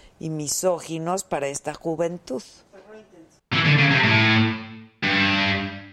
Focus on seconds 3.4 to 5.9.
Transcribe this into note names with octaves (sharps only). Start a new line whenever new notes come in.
E3
D3
C#3
C3
A2
G2